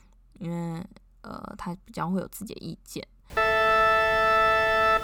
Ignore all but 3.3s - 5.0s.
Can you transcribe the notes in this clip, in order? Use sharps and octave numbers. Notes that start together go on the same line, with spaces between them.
A4 E5